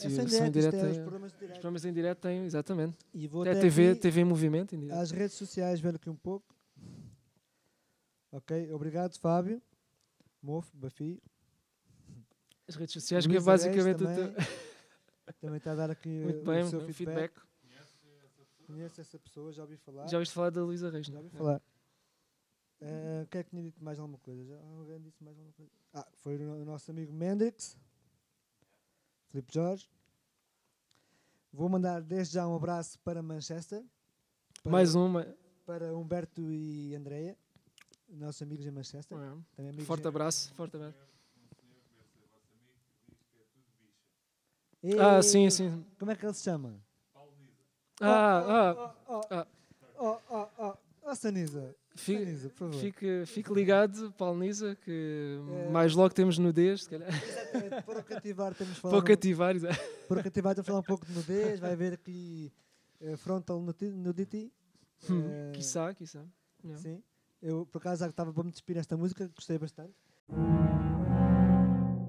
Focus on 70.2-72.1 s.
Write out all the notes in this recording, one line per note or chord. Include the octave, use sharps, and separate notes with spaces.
D2 G2 D#3 E3
D#2 B2 F3 F#3 C4